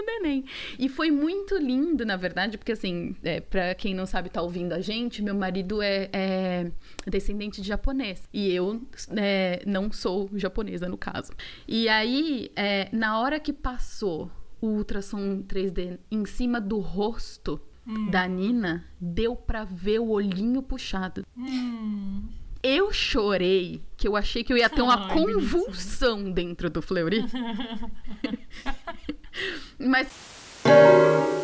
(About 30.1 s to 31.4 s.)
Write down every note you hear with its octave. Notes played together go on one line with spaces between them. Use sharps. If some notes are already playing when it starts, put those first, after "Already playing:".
D#3 C#4 G4 D5
F#4 A#5
G#4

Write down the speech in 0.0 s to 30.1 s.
neném. E foi muito lindo, na verdade, porque assim, é, para quem não sabe tá ouvindo a gente, meu marido é, é descendente de japonês e eu é, não sou japonesa no caso. E aí, é, na hora que passou o ultrassom 3D em cima do rosto da Nina, deu pra ver o olhinho puxado. Eu chorei, que eu achei que eu ia ter uma Ai, convulsão dentro do Fleury. Mas